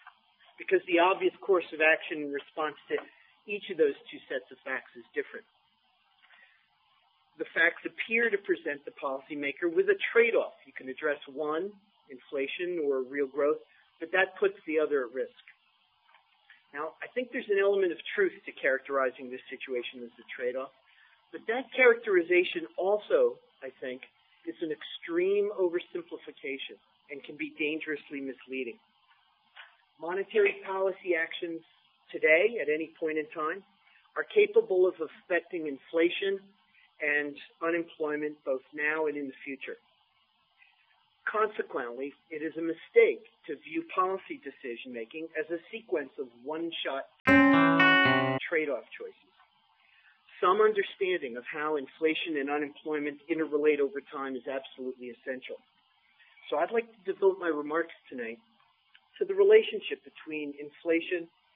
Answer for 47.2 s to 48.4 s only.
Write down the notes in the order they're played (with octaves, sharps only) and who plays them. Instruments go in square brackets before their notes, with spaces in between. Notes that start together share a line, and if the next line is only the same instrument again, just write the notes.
[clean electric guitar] C4 [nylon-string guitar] C#4
[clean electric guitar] E3
F#4
C3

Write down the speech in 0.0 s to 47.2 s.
Because the obvious course of action in response to each of those two sets of facts is different. The facts appear to present the policymaker with a trade-off. You can address one, inflation or real growth, but that puts the other at risk. Now, I think there's an element of truth to characterizing this situation as a trade-off. But that characterization also, I think, is an extreme oversimplification and can be dangerously misleading. Monetary policy actions today, at any point in time, are capable of affecting inflation and unemployment both now and in the future. Consequently, it is a mistake to view policy decision making as a sequence of one-shot